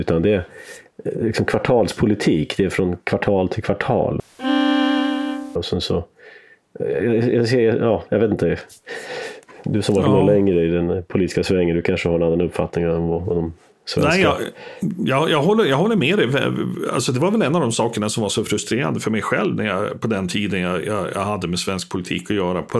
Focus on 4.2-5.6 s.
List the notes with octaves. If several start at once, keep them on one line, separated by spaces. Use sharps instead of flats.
C4 D4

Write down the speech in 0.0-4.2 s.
Utan det är liksom kvartalspolitik. Det är från kvartal till kvartal.